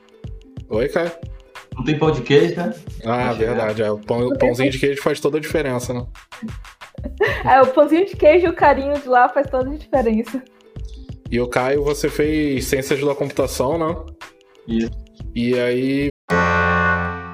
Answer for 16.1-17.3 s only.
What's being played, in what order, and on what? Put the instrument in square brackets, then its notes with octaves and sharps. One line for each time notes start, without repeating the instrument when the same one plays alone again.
[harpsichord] F2 [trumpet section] C4 D4 F#4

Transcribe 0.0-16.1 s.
Oi, Caio. Não tem pão de queijo, né? Ah, verdade. É. O, pão, o pãozinho de queijo faz toda a diferença, né? É, o pãozinho de queijo e o carinho de lá faz toda a diferença. E o Caio, você fez Ciências da Computação, né? Isso. E aí